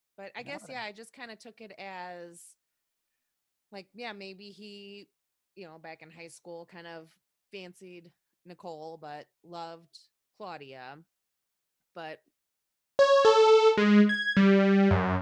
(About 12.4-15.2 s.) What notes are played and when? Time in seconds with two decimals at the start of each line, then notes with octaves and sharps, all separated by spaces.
12.99 C#5
13.25 A4
13.78 G#3
14.09 G#6
14.37 G3
14.91 F#2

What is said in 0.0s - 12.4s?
But I guess, yeah, I just kind of took it as like, yeah, maybe he, you know, back in high school kind of fancied Nicole, but loved Claudia, but,